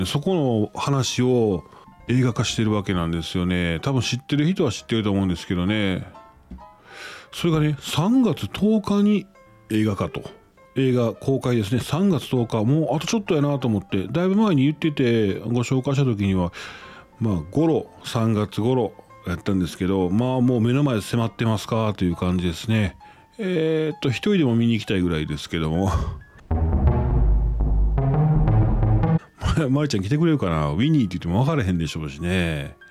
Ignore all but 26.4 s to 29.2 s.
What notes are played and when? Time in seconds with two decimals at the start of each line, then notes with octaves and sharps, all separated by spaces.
26.51 E2
26.72 C#2
26.87 B2
27.10 G#1
27.60 G#1
27.98 C#3
28.14 D#3
28.35 F1
28.47 A2
28.62 F1
28.82 A2
29.03 E3